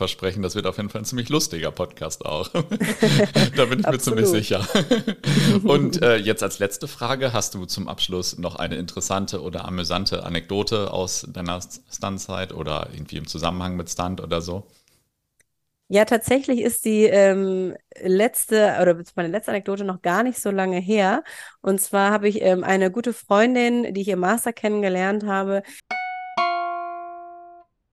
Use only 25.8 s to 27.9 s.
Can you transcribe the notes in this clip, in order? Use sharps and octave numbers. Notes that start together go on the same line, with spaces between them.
F#5
F4 C6 C#6